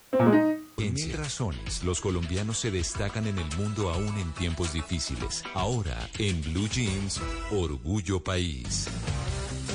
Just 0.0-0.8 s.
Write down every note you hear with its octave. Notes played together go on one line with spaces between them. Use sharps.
C4
A#2
G#3
D#4